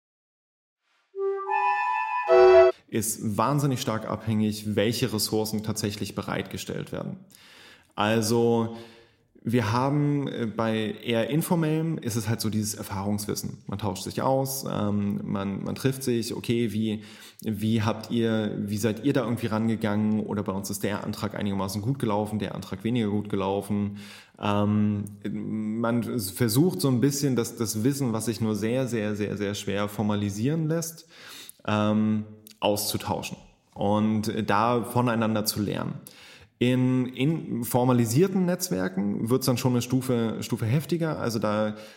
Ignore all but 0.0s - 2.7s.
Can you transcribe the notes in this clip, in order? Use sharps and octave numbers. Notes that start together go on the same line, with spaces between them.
G4
G#5 A5 B5
F#4 B4 E5 G5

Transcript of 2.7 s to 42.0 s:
ist wahnsinnig stark abhängig, welche Ressourcen tatsächlich bereitgestellt werden. Also wir haben äh, bei eher informellem ist es halt so dieses Erfahrungswissen. Man tauscht sich aus, ähm, man, man trifft sich, okay, wie, wie habt ihr, wie seid ihr da irgendwie rangegangen? Oder bei uns ist der Antrag einigermaßen gut gelaufen, der Antrag weniger gut gelaufen. Ähm, man versucht so ein bisschen das, das Wissen, was sich nur sehr, sehr, sehr, sehr schwer formalisieren lässt, ähm, auszutauschen und da voneinander zu lernen. In, in formalisierten Netzwerken wird es dann schon eine Stufe, Stufe heftiger, also da,